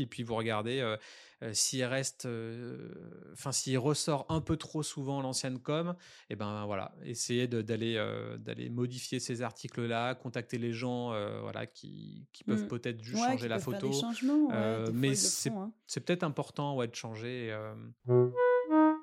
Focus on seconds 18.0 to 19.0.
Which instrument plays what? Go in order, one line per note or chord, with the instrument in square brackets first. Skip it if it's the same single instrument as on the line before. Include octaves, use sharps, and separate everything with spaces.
[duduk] B2
B4
D#4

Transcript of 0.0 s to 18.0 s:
puis vous regardez euh, euh s'il reste, enfin s'il ressort un peu trop souvent l'ancienne com, et eh ben voilà, essayez d'aller d'aller modifier ces articles-là, contacter les gens, voilà, qui qui peuvent mm. peut-être juste changer la photo. mais hein. c'est peut-être important ouais de changer.